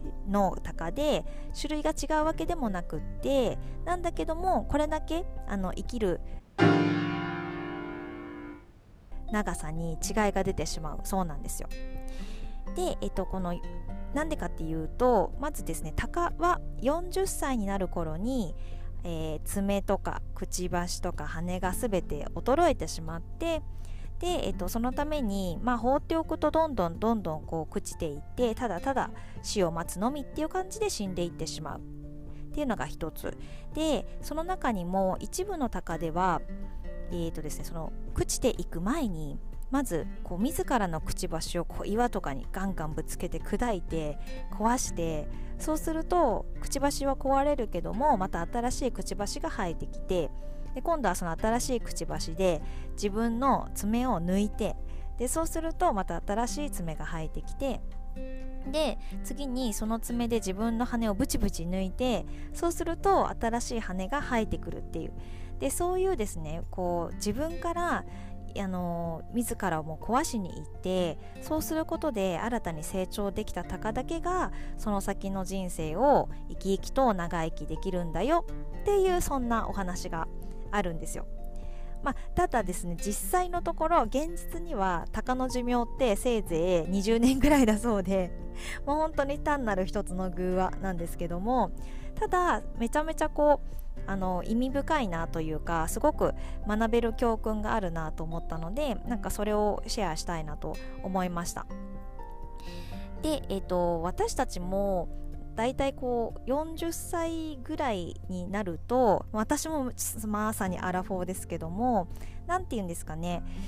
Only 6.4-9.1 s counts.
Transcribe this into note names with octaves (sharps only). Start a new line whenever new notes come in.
A2 D3 D#3 F3 F4 G4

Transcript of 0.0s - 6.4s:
の鷹で種類が違うわけでもなくってなんだけどもこれだけあの生きる